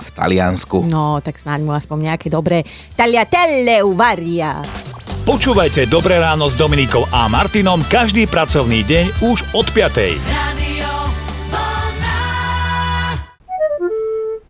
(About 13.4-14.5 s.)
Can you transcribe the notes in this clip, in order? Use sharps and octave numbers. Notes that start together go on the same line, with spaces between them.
F#5
D#5
D5
F4
A4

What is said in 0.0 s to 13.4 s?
v Taliansku. No, tak snáď mu aspoň nejaké dobré tagliatelle uvaria. Počúvajte Dobré ráno s Dominikou a Martinom každý pracovný deň už od 5. Radio